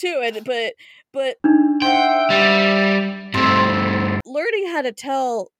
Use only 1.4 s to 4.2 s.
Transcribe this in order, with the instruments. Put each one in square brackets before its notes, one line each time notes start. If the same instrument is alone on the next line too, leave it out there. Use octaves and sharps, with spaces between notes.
[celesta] D4 D#4
[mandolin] C5 E5 F#5 [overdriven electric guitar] G5
[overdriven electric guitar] G3
[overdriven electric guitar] G2 A3 [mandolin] C4 C5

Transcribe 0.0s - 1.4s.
too and but but